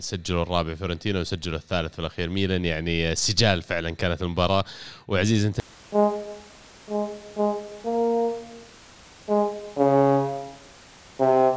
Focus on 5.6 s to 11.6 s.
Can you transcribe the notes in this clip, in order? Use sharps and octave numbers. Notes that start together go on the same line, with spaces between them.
G#3
G#3
G#3
A#3
G#3
C#3
C3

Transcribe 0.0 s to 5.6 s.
سجلوا الرابع فيورنتينا وسجلوا الثالث في الأخير ميلان. يعني سجال فعلا كانت المباراة. وعزيز أنت